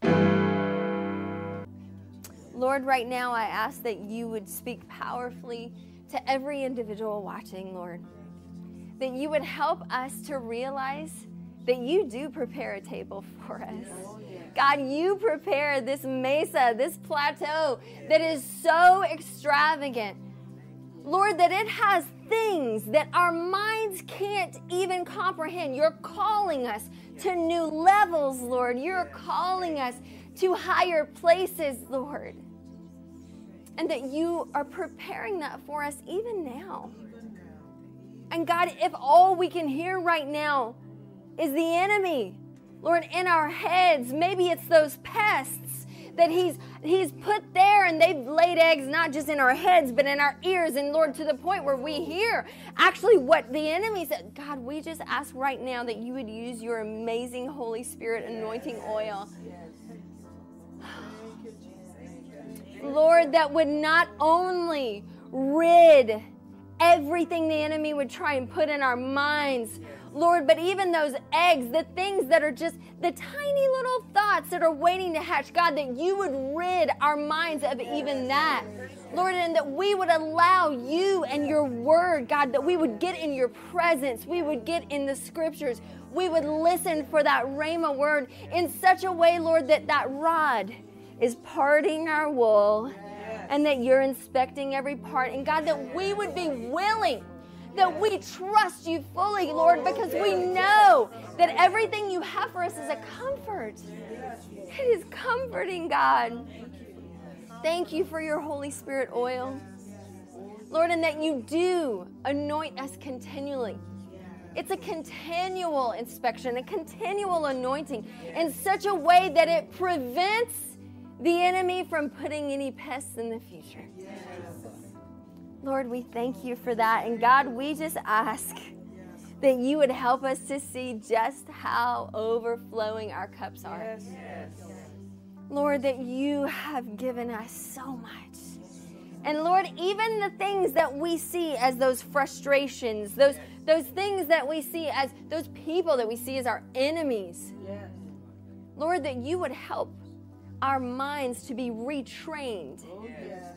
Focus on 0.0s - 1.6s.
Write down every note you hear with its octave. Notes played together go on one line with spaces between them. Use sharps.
G2 E3 G3 A3